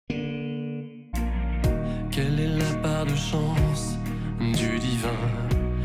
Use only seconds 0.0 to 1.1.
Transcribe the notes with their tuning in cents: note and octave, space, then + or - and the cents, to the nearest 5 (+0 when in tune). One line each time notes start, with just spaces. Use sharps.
D3 -15 A#3 +20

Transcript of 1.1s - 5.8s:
Quelle est la part de chance du divin?